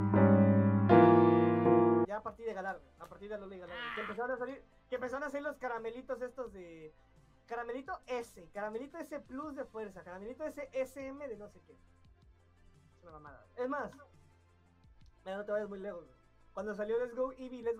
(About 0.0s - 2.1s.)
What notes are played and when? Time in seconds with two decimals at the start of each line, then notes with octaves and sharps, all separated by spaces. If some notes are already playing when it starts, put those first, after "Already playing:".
Already playing: G#2 G3
0.13 G#2 G3 C#4
0.89 E3 A#3 F4
1.65 E3 A#3 F4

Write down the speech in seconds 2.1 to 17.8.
ya a partir de Galar, güey, a partir de Lula y Galar. güey, Que empezaron a salir, que empezaron a salir los caramelitos estos de. Caramelito S, caramelito S Plus de fuerza, caramelito S SM de no sé qué. Es una mamada. Es más, mira, no te vayas muy lejos, güey. Cuando salió Let's Go Eevee, Let's